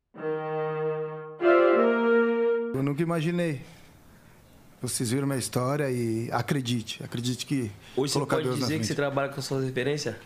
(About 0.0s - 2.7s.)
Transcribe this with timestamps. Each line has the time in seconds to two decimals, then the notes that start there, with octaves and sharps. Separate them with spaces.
0.17 D#3
1.41 F4 G4 C5 D5 E5 F5
1.76 A#3 A#4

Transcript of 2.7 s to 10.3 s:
Eu nunca imaginei. Vocês viram minha história e acredite. Acredite que. Hoje você pode Deus dizer que você trabalha com suas referências?